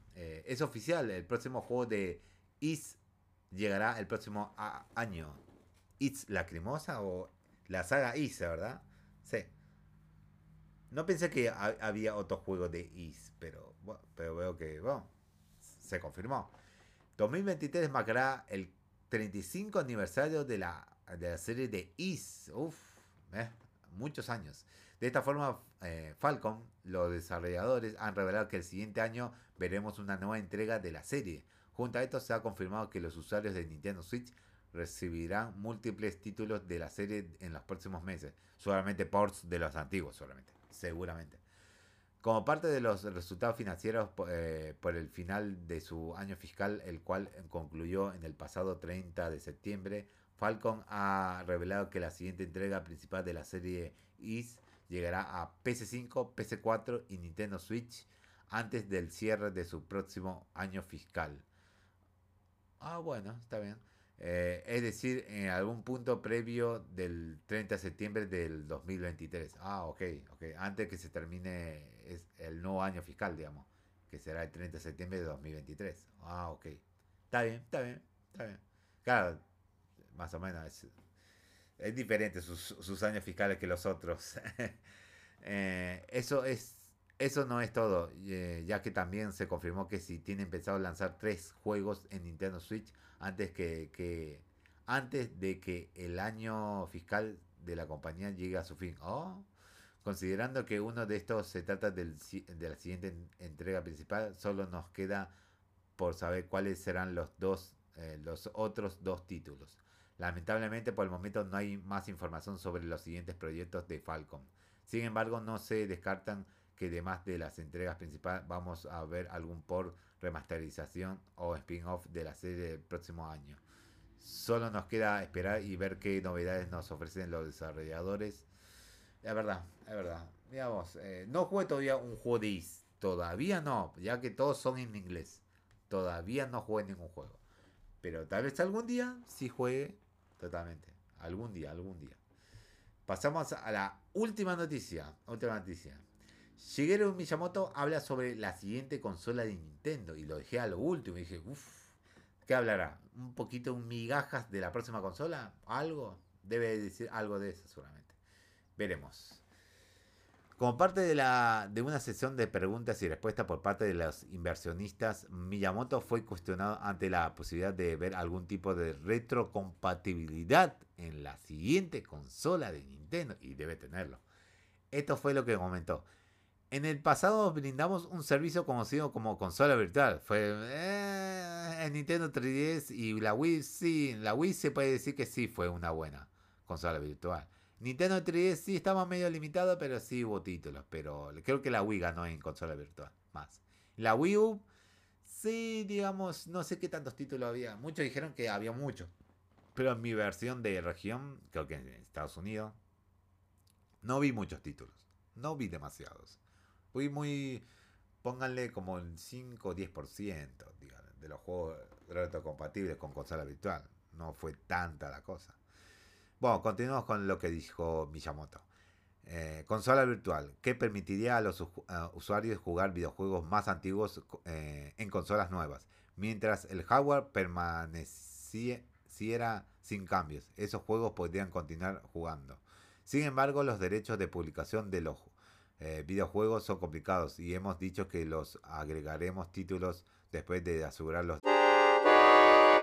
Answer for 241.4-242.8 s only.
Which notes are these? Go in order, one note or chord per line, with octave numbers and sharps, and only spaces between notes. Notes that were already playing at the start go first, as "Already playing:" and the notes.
D4 G4 G#4 C5 A#5
D#4 F#4 G#4 B4 C#5 D5